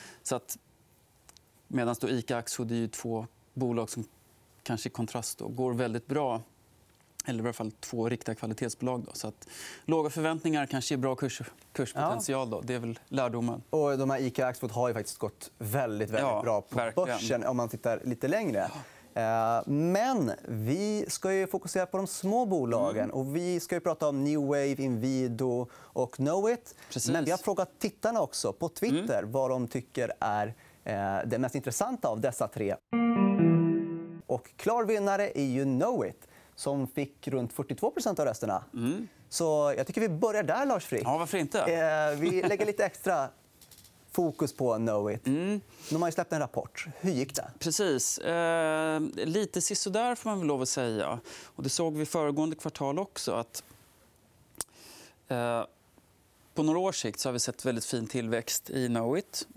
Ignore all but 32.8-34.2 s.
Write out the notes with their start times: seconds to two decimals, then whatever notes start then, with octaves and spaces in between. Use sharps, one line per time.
32.93 A#3
33.16 G3
33.39 E3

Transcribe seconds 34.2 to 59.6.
Och klar vinnare är ju Knowit som fick runt 42% av rösterna. Mm. Så jag tycker vi börjar där, Lars Frick. Ja, varför inte? Eh, vi lägger lite extra fokus på Knowit. Mm. De har ju släppt en rapport. Hur gick det? Precis. Eh, lite sisådär, får man väl lov att säga. Och det såg vi föregående kvartal också. Att, eh, på några års sikt så har vi sett väldigt fin tillväxt i Knowit.